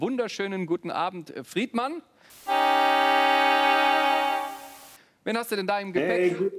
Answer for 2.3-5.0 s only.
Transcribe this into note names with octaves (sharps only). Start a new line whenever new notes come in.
C#4 D#4 G4